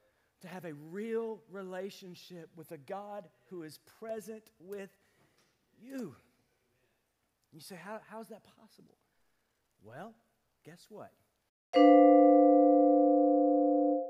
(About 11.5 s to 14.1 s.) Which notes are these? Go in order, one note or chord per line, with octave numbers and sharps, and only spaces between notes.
D4 B4 C5 F5